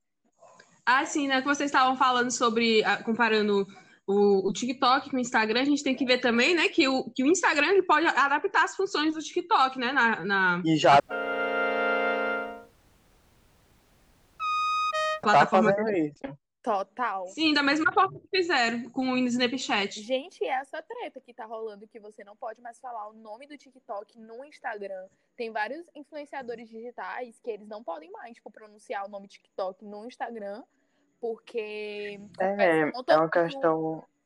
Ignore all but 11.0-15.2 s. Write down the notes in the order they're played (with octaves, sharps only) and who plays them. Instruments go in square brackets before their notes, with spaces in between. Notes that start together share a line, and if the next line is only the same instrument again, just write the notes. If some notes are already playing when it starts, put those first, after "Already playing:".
[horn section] A3 C#4 A#4 C5 D#5 F5
[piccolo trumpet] D#6
D#5